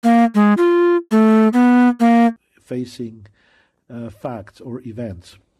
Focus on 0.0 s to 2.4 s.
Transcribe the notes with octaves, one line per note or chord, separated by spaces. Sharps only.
A#3
G#3
F4
A3
B3
A#3